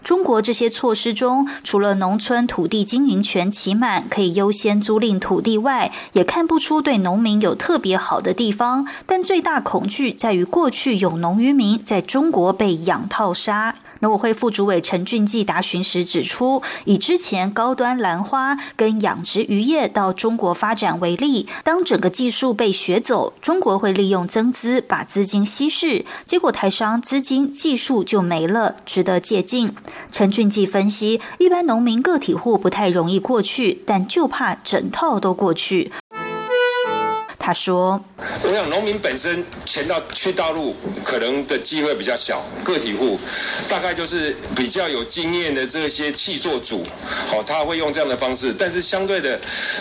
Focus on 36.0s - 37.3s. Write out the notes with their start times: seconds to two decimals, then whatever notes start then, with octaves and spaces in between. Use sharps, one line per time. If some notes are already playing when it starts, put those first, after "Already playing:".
36.11 F2 E3 A3 E4 A4
36.48 B4
36.84 A2 E3 G#3 D4 A4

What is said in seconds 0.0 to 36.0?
中国这些措施中，除了农村土地经营权期满可以优先租赁土地外，也看不出对农民有特别好的地方。但最大恐惧在于，过去有农渔民在中国被养套杀。农委会副主委陈俊记答询时指出，以之前高端兰花跟养殖渔业到中国发展为例，当整个技术被学走，中国会利用增资把资金稀释，结果台商资金技术就没了，值得借鉴。陈俊记分析，一般农民个体户不太容易过去，但就怕整套都过去。